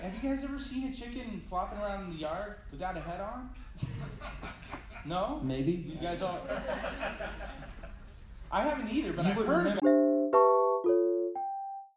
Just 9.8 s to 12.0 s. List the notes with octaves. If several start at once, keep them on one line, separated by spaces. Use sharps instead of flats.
D4 G4 C5 E5
G4 B4 E5 A5 C#6
F4 A4 C#5
G5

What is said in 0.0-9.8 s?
Have you guys ever seen a chicken flopping around in the yard without a head on? No? Maybe. You guys all. I haven't either, but you I've heard remember.